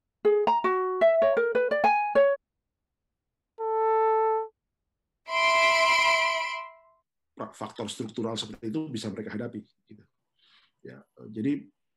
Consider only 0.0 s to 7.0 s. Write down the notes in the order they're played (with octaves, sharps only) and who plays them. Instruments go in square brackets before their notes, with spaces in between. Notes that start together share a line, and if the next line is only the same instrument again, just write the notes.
[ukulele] G#4
A#5
F#4
E5
C#5
A#4
B4
D5
G#5
C#5
[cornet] A4
[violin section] E5 B5 C6 D7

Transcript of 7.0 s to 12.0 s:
faktor struktural seperti itu bisa mereka hadapi gitu. Ya, uh, jadi